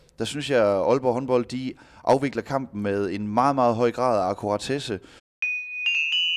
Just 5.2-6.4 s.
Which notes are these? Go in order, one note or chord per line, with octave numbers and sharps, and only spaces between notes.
D#7
F7
E7
F#7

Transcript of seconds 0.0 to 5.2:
der synes jeg, at Aalborg håndbold, de afvikler kampen med en meget, meget høj grad af akkuratesse,